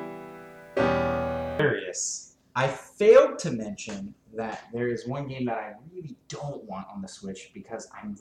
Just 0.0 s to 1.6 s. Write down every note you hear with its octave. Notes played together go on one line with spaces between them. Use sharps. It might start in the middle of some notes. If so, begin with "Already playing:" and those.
Already playing: E3 G3 B3 E4
E2 B2 G3 C#4 G4